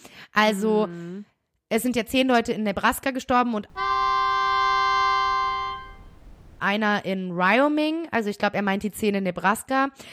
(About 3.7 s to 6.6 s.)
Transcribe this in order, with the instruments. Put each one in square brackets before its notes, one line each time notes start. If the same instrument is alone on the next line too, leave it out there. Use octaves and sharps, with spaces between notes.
[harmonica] G4 C6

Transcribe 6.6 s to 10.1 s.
einer in Wyoming. Also ich glaube, er meint die zehn in Nebraska.